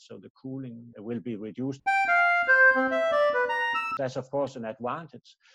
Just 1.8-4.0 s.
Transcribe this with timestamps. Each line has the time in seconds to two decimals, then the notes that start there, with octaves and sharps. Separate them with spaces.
1.87 G5
2.08 F5
2.48 C5
2.75 C4
2.91 E5
3.12 D5
3.34 B4
3.49 A#5
3.75 E6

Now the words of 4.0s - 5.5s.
That's of course an advantage,